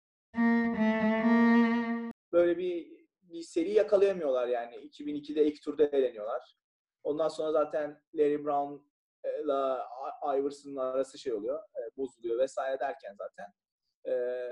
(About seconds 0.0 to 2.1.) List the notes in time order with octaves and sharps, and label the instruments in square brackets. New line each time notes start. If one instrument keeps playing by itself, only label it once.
[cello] A#3
A3
A#3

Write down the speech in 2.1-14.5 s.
böyle bir bir seri yakalayamıyorlar yani. 2002'de ilk turda eleniyorlar. Ondan sonra zaten Larry Brown'la Iverson'ın arası şey oluyor, e, bozuluyor vesaire derken zaten e,